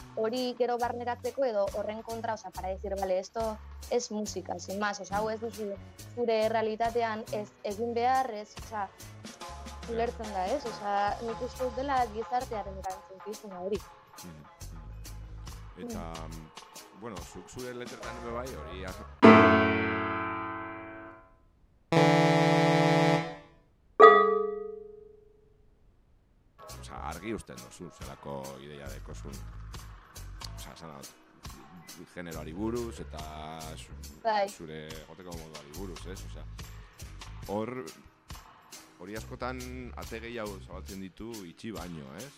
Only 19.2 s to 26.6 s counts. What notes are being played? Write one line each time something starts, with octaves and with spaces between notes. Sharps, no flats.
F#2 A2 A3
D3 E3
G#4 A4 F5 D#6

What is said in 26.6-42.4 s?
osea, argi usten dozu, zelako ideia dekozun. Osea, esan dut, generoari buruz eta Bai. zure goteko moduari buruz, ez? Osea, hor, hori askotan ate gehiago zabaltzen ditu itxi baino, ez?